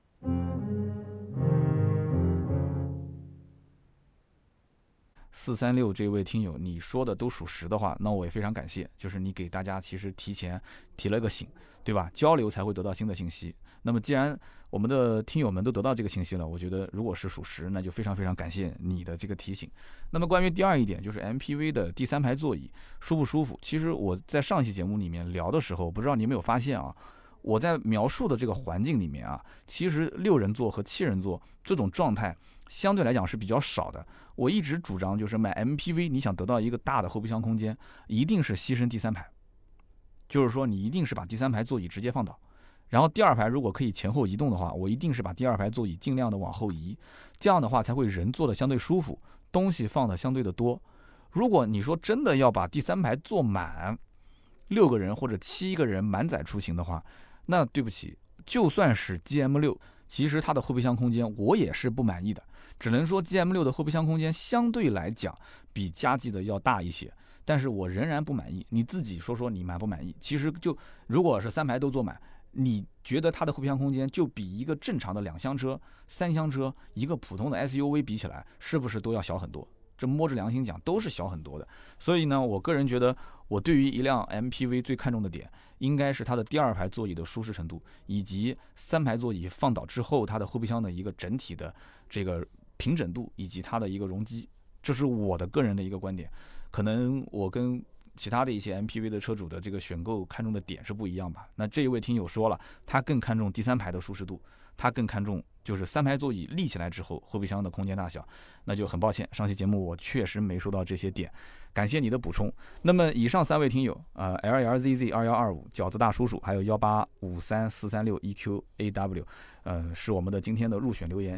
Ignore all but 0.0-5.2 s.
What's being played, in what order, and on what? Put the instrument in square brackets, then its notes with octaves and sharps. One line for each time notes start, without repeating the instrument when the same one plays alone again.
[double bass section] F2 C3 C4
G2 G#3
G2
F2 C3 D#3
G#2
F2 C3
F2 C#3